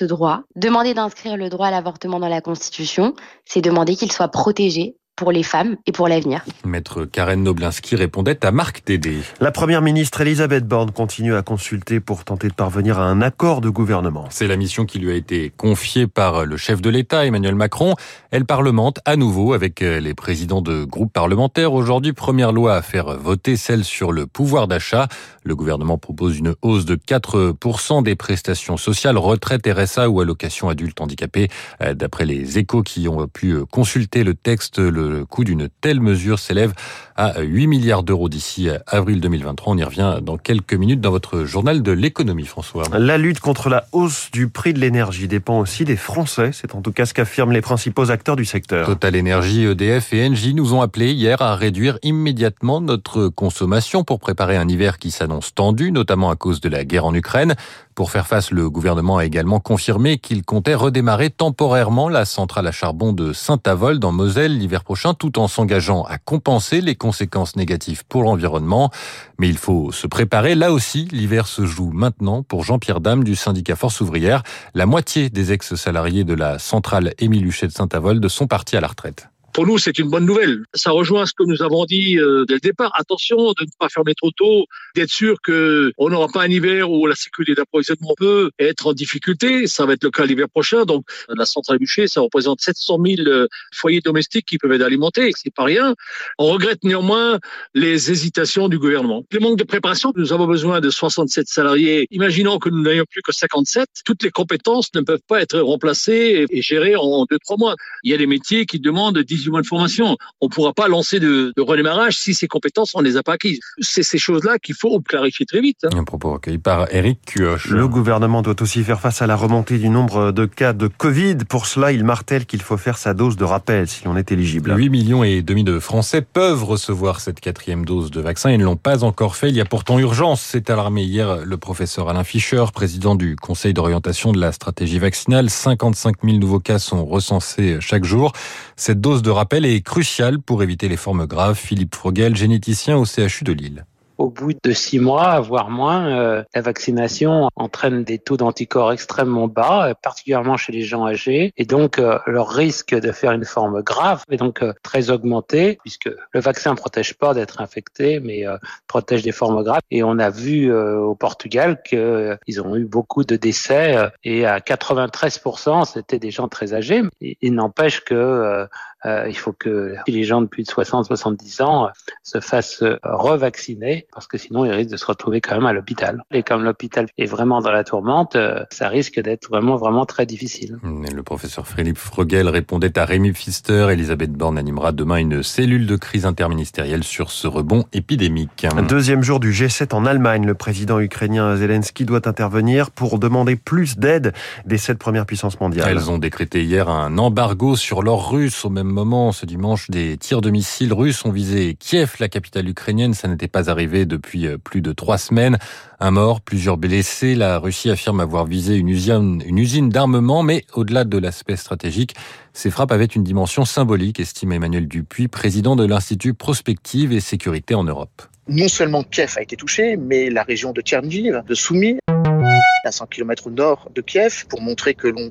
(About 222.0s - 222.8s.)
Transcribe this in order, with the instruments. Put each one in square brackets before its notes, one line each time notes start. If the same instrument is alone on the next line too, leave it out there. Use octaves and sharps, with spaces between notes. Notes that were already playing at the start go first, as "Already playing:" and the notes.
[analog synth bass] E3
D#3
[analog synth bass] B2 [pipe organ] F#5